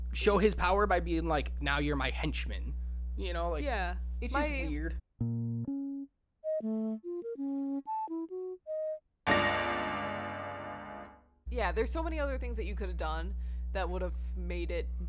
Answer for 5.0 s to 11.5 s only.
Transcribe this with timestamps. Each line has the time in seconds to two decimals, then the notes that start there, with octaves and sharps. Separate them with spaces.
5.21 A#2
5.67 C#4
6.44 D#5
6.62 A3
7.04 F4
7.23 A#4
7.37 C#4
7.87 A5
8.09 E4
8.30 F#4
8.67 D#5
9.27 G1 C#2 D4 A#6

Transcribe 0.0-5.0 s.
Show his power by being like, now you're my henchman. You know, like yeah. it's my- just weird.